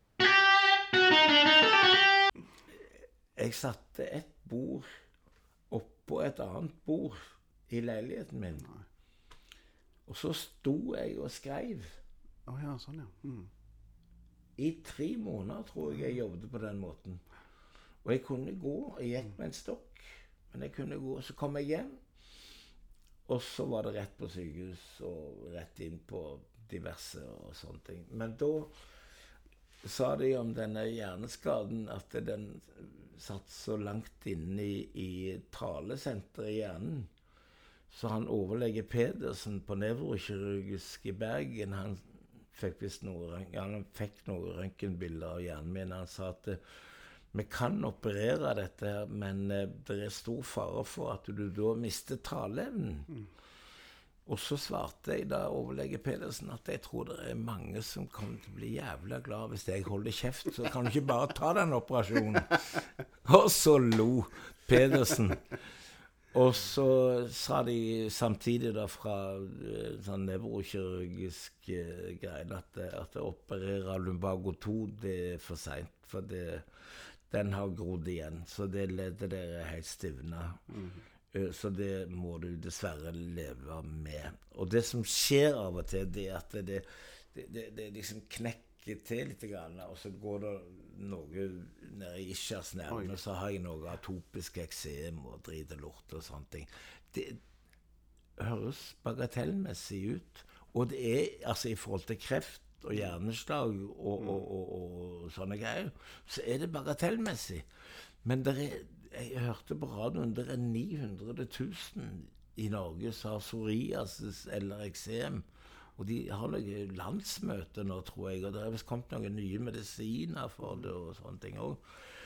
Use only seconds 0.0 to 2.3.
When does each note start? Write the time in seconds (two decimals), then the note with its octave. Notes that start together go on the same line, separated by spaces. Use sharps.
0.20 F#4
0.24 G4
0.94 F#4
1.11 D#4
1.29 D4
1.46 D#4
1.63 A4
1.73 G4
1.83 F#4
1.94 G4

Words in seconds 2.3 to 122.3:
jeg satte et bord oppå et annet bord i leiligheten min. Og så sto jeg og skrev. Oh, ja, sånn, ja. Mm. I tre måneder tror jeg jeg jobbet på den måten. Og jeg kunne gå. Jeg gikk med en stokk, men jeg kunne gå. Så kom jeg hjem, og så var det rett på sykehus og rett inn på diverse og sånne ting. Men da sa de om denne hjerneskaden at den satt så langt inne i, i talesenteret i hjernen. Så han overlege Pedersen på nevrokirurgisk i Bergen, han fikk noe, han noen røntgenbilder av hjernen min. Han sa at vi kan operere dette, her, men eh, det er stor fare for at du da mister taleevnen. Og så svarte jeg da overlege Pedersen at jeg tror det er mange som kommer til å bli jævla glad hvis jeg holder kjeft, så kan du ikke bare ta den operasjonen. Og så lo Pedersen. Og så sa de samtidig da fra eh, sånn nevrokirurgisk eh, greie at, at å opererer lumbago 2 det er for seint. For det, den har grodd igjen. Så det leddet der er helt stivna. Mm. Så det må du dessverre leve med. Og det som skjer av og til, det er at det, det, det, det liksom knekker til litt, og så går det noe nede i ischiasnerven, og så har jeg noe atopisk eksem og drit og lort og sånne ting. Det høres bagatellmessig ut. Og det er altså i forhold til kreft og hjerneslag og, og, og, og sånne greier, så er det bagatellmessig. Men er, jeg hørte på radioen det er 900 000 i Norge som har psoriasis eller eksem. Og de har noe landsmøte nå, tror jeg, og det er kommet noen nye medisiner for det og sånne ting òg.